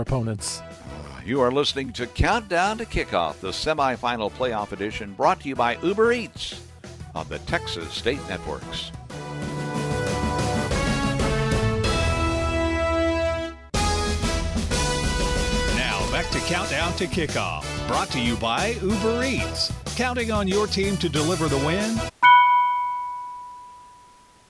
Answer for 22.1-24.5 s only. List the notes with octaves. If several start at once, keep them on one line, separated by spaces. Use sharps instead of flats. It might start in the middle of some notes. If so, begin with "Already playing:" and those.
B5 F#6 C#7 G7